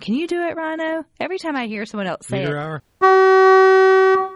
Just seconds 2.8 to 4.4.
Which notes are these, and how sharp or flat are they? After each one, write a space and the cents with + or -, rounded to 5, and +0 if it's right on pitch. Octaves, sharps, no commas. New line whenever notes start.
F#4 +45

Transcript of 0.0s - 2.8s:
Can you do it, Rhino? Every time I hear someone else say Niederauer?